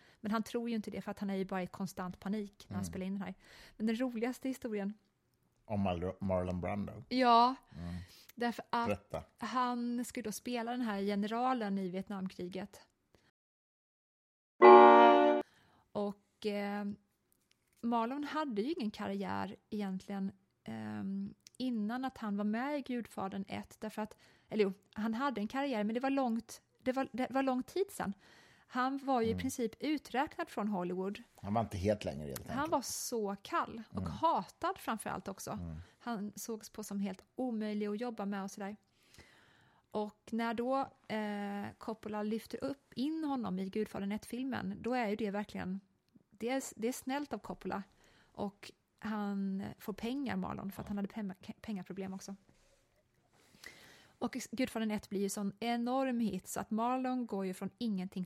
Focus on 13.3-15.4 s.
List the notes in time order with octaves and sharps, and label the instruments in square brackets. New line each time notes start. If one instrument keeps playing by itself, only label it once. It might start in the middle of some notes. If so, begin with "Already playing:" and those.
[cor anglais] A#3 [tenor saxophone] D4 [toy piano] F#4 G#5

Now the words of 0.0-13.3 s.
Men han tror ju inte det för att han är ju bara i konstant panik när han mm. spelar in den här. Men den roligaste historien om Marlon Brando? Ja, mm. därför att Rätta. han skulle då spela den här generalen i Vietnamkriget.